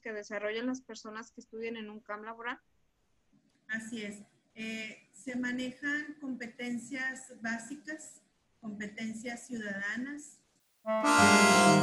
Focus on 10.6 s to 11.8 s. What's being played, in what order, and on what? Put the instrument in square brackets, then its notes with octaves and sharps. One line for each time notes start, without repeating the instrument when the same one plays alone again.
[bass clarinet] A3
[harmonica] A#3 F4 E5 [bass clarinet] D4 [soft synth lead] D#6
[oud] F#3 G#3 G4 [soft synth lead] F5
[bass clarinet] G#2 [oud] F#3 G#3 G4
[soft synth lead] D#3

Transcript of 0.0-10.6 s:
que desarrollan las personas que estudian en un campo laboral? Así es. Eh, se manejan competencias básicas, competencias ciudadanas,